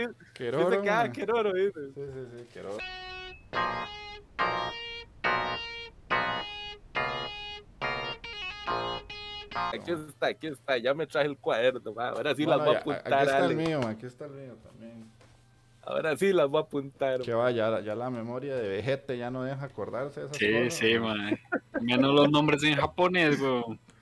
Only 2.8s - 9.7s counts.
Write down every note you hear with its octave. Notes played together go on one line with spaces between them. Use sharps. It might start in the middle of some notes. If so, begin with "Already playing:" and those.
Already playing: F#4
B1 A#2 F3 A#3 G#4
B1 A#2 F3 A#3 A#4
B1 A#2 F3 B3 F#4 A#4
B1 A#2 F3 B3 F#4 G#4
C#2 B2 A#3 F4 G#4
C#2 B2 A#3 F4 A#4
A#4
G#4
F#4
G#4
A#1 A#2 F3 G#4
G#4
A#2 F3 G#4